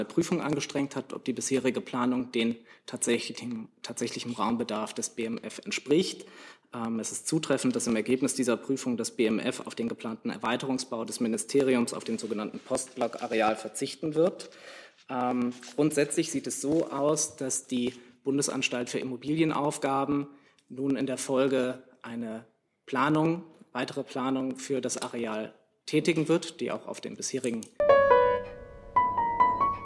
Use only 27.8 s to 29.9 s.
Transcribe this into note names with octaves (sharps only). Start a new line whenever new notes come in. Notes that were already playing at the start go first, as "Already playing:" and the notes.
Already playing: D5
C#5
B4
B5
A#5
B5
C#6